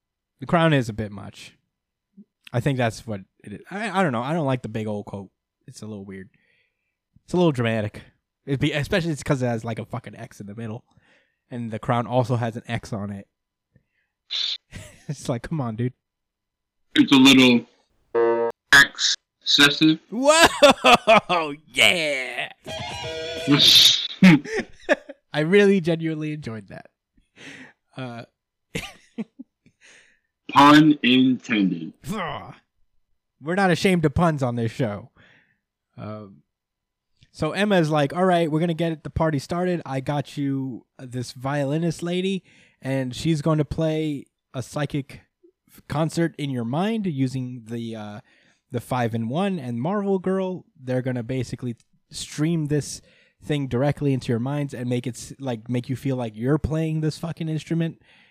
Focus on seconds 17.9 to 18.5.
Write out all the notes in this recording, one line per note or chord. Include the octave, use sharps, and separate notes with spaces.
A#2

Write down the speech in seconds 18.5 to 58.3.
excessive. Whoa, yeah! I really genuinely enjoyed that. Uh, Pun intended. we're not ashamed of puns on this show. Um, so Emma's like, "All right, we're gonna get the party started. I got you this violinist lady, and she's going to play a psychic concert in your mind using the uh, the five in one and Marvel Girl. They're gonna basically stream this thing directly into your minds and make it like make you feel like you're playing this fucking instrument."